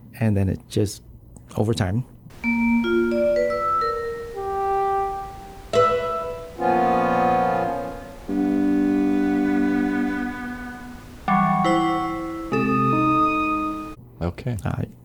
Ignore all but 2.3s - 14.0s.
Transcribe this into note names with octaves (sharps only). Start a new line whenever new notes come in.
A#3
F4
D5
B4
E6
A#4
G4
B4 E5
A#2 F3 B3 C#4 F4
G2 B3
E3 F#3 G3 F#5 C#6
E4 C5 E6
C3 G#3 A4 D#6
D#4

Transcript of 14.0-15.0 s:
Okay. I